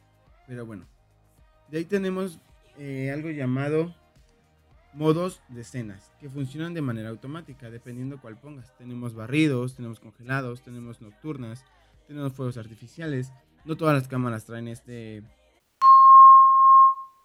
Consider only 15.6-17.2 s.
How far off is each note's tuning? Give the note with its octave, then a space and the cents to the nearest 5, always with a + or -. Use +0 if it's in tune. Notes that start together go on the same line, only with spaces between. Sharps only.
C6 +40